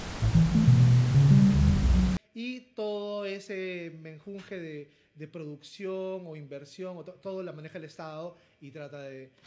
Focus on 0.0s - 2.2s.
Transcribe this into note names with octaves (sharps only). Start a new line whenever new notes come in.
A1
E3
A3
B2
C#3
G3
D2
E1
B1
F#3